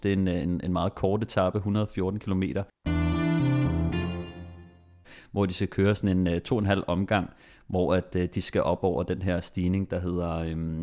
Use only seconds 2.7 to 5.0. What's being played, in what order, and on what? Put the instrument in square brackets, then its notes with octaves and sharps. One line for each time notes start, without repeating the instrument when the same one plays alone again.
[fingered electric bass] E2 [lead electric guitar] D4
[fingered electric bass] E3
C3
E2
[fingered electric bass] F2 [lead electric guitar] F4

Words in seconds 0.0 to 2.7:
Det er en, en, en meget kort etape, 114 km,